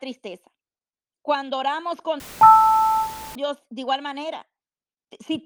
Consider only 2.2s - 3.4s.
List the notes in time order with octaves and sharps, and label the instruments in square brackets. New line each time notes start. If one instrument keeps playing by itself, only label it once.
[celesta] A5 E6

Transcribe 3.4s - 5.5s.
Dios, de igual manera, si